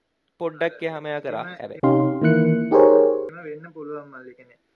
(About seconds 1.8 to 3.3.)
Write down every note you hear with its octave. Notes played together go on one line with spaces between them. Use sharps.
C3 C#4 D#4 G4 F5 C6
D#3 E3 A#3 E4 F#6 C#7
D#4 G4 G#4 A#4 C5 C#5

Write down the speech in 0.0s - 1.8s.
පොඩ්ඩක් එහාම එහා කරා හැබැයි.